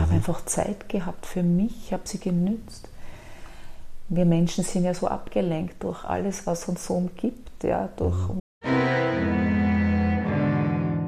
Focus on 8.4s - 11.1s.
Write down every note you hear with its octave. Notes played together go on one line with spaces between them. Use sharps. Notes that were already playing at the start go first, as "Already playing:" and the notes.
C3 B3 C4 E4 A#4 B4
F2 G#2 B3
E2 G#2 B2 D3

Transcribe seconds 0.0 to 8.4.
habe einfach Zeit gehabt für mich, ich habe sie genützt wir Menschen sind ja so abgelenkt durch alles, was uns so umgibt, ja, durch mhm.